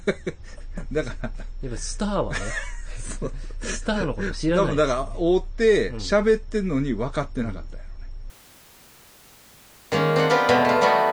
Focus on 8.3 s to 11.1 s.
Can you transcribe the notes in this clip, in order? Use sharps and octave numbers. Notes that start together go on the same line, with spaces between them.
D#3 G#3 A#3 C#4
C4 D4 G#4 F#5
B3 C4 F4 G4 B4
E2 B2 G#3 A3 G5
A3 F4
E3 G3 A3 B3 D#4 F#4